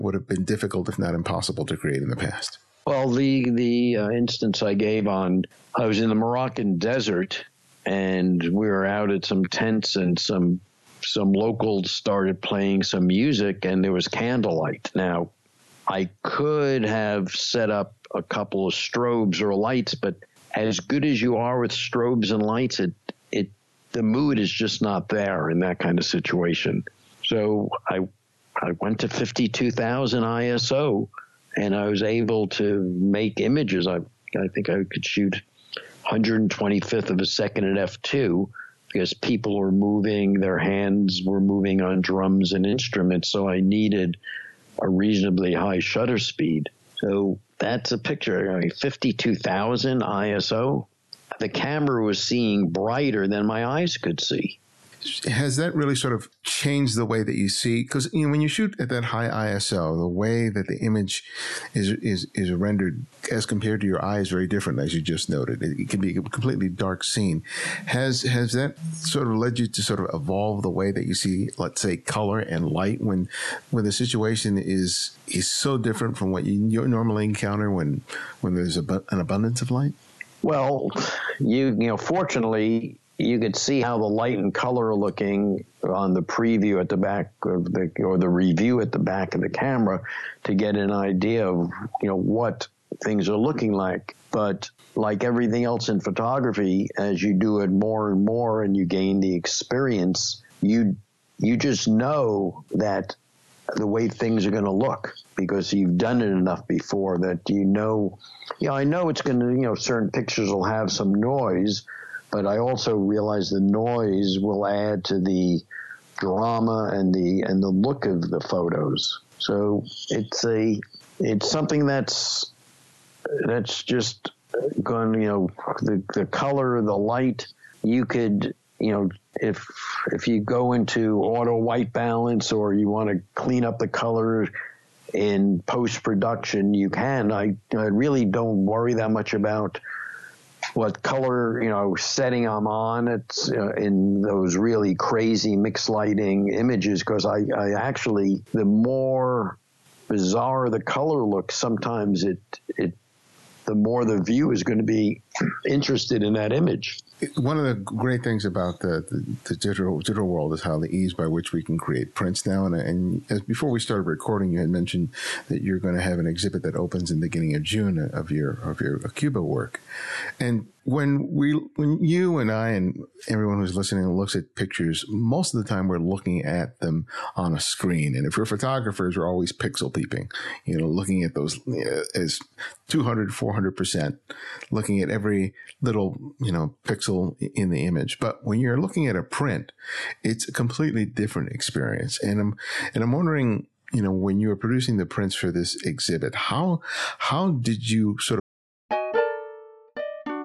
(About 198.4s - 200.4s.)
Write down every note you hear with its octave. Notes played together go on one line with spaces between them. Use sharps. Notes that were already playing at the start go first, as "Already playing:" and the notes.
F#4 D#5 G#5
A4 A#4 D5 A5
D5 D#5
D4 F#4